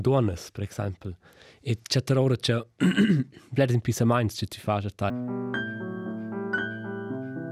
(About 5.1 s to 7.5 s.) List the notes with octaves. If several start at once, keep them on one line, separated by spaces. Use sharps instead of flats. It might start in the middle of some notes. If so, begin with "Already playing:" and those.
Already playing: B2
G3
A2 G6
F#3
A2
G3
F#6
A2 G6
G3
C3
E3